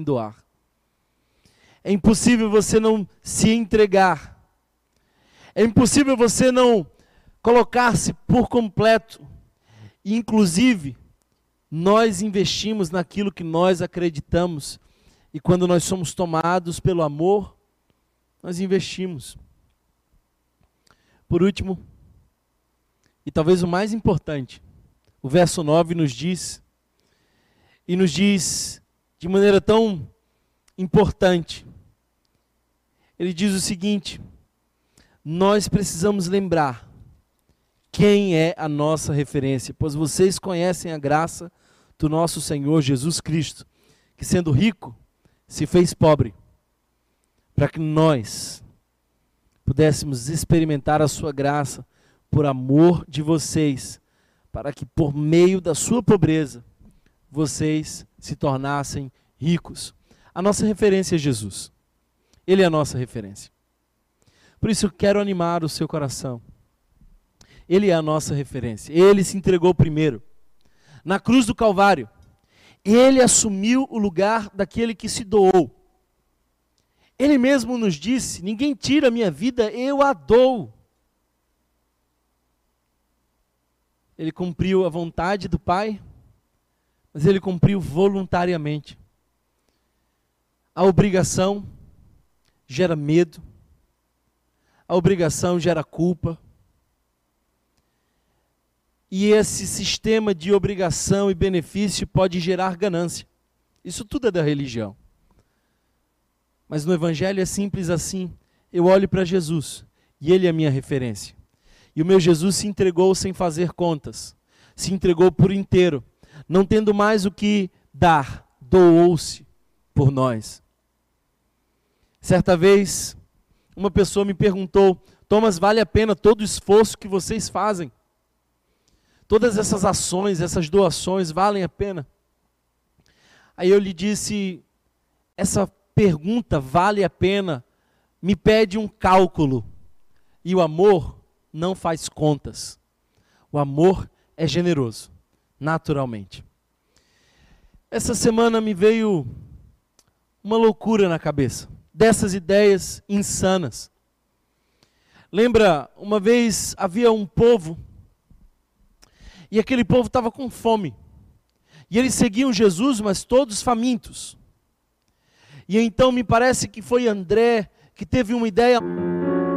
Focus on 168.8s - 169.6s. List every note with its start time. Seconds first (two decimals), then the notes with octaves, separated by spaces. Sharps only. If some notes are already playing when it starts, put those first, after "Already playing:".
Already playing: F2
168.97 F2
169.21 C#4 F#4